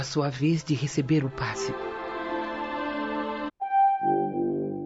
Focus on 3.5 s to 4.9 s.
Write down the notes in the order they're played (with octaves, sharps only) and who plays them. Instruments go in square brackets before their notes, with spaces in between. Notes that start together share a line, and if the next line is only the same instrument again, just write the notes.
[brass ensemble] G5
G1
G1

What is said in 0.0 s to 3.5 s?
a sua vez de receber o passe.